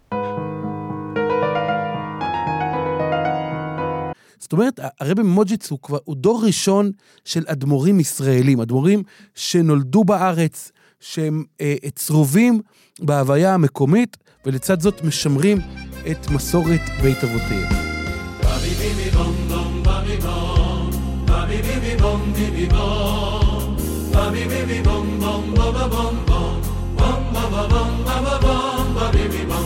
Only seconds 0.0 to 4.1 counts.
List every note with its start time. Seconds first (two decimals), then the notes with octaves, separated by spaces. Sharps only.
0.12 G#2 B4
0.37 D#3
0.63 G#2
0.90 D#3
1.16 G#2 A#4
1.30 B4
1.42 D#3 D5
1.55 F5
1.68 G#2 F5
1.94 D#3
2.21 F2 G#5
2.34 A#5
2.46 D#3 G#5
2.60 F#5
2.73 F2 B4
2.86 B4
3.00 D#3 D#5
3.12 F5
3.25 F2 F#5
3.52 D#3
3.78 F2 B4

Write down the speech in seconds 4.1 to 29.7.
זאת אומרת, הרבי ממוג'יץ הוא כבר, הוא דור ראשון של אדמו"רים ישראלים, אדמו"רים שנולדו בארץ, שהם אה, צרובים בהוויה המקומית, ולצד זאת משמרים את מסורת בית אבותיהם.